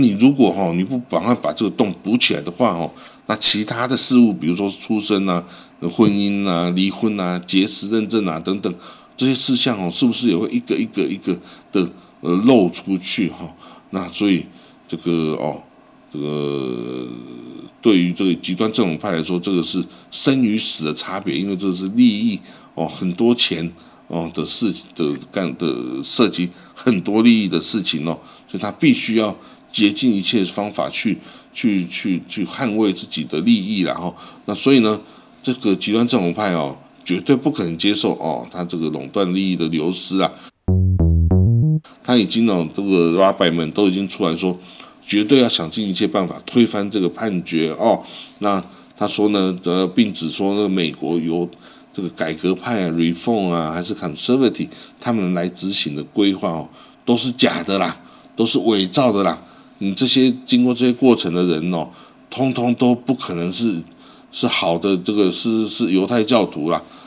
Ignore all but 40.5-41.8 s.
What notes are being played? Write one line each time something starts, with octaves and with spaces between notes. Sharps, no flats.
F#2
E2
F#2
A#2
D#3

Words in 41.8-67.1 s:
他已经哦，这个 rabbi 们都已经出来说，绝对要想尽一切办法推翻这个判决哦。那他说呢，呃，并指说呢，美国由 这个改革派啊，reform 啊，还是 conservative 他们来执行的规划哦，都是假的啦，都是伪造的啦。你这些经过这些过程的人哦。通通都不可能是是好的，这个是是犹太教徒啦。